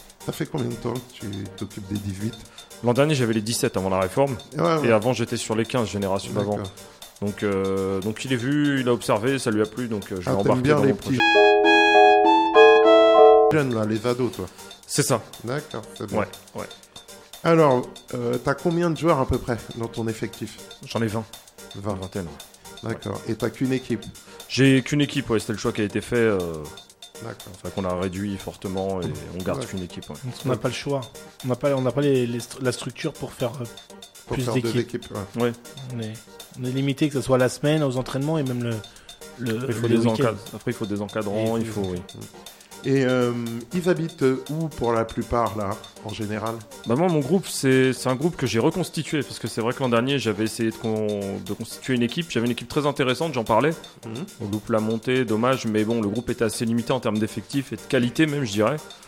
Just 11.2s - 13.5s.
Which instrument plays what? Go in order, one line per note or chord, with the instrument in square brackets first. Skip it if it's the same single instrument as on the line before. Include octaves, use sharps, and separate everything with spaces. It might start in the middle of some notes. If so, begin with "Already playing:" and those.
Already playing: [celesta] E4 [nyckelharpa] G#5
[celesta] G#4 D#5 F#5
[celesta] E4 [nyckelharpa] G#5
[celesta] G#4 D#5 F#5
[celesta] E4 [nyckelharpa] A5
[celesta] A4 D#5 F#5 C6 [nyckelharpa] G#5
[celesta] E4 [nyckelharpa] E5
[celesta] A4 D#5 F#5 C6